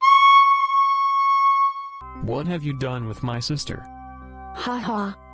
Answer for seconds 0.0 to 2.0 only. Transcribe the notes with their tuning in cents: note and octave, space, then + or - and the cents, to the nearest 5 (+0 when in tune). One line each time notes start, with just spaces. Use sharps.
C#6 -5
C#6 -15